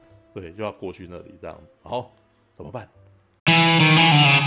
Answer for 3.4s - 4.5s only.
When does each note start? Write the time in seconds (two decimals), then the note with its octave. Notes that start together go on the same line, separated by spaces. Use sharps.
3.48 E3
3.80 D#3
3.96 E3
4.12 D3
4.25 C#3